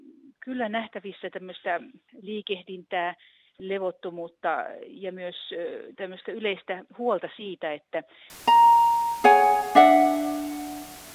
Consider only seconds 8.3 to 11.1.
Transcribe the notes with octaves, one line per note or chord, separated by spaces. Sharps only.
A#5
G#4 C#5 F#5 G#5
D4 E5 F#5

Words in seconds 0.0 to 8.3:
kyllä nähtävissä tämmöistä liikehdintää, levottomuutta ja myös tämmöistä yleistä huolta siitä, että